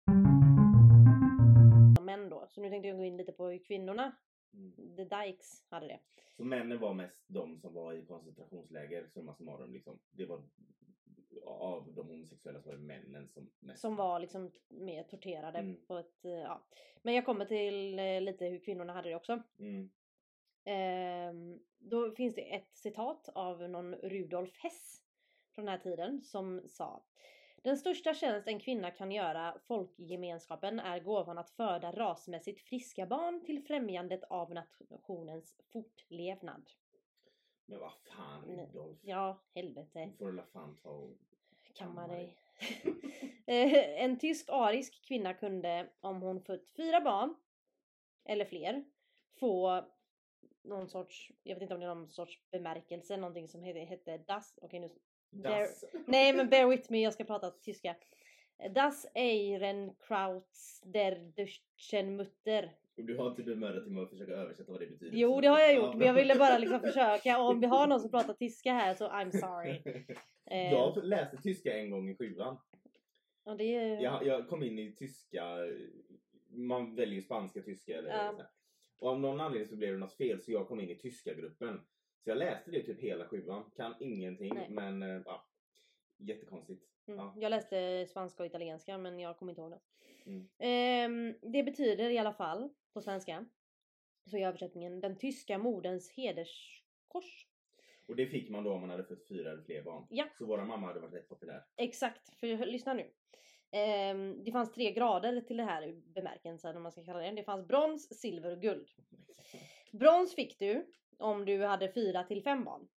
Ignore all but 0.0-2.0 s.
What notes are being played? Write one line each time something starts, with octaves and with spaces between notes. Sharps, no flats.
G3
C#3
C#3
G#3
A#2
A#2
C4
C4
A#2
A#2
A#2